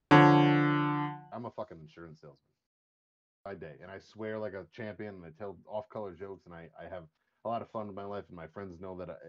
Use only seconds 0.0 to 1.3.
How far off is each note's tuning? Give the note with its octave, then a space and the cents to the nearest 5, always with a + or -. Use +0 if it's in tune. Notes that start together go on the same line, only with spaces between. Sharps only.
D3 +0 F3 +0 C#5 +0